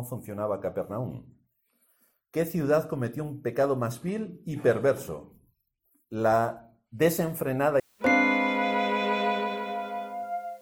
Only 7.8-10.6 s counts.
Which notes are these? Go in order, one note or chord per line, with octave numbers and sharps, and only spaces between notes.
G#3 C4 D4 B4 C5 F5 C7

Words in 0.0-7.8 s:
funcionaba Capernaum. ¿Qué ciudad cometió un pecado más vil y perverso? La desenfrenada